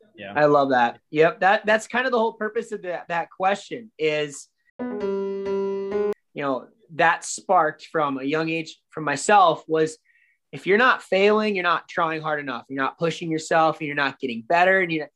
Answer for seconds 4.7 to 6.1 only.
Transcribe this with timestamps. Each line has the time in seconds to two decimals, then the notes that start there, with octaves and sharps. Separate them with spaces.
4.79 B3
4.90 G#3
5.00 G3
5.46 G3
5.91 G#3